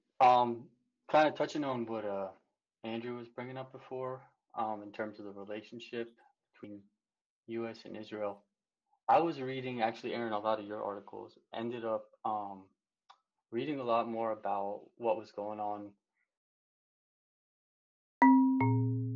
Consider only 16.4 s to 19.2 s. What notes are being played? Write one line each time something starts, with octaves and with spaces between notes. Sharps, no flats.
C4
A#2